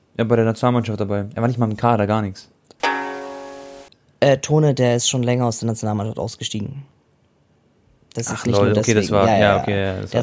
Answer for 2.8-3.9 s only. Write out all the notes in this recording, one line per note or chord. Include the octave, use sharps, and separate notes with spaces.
C#3 F#3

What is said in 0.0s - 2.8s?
ja, bei der Nationalmannschaft dabei? Er war nicht mal im Kader, gar nichts.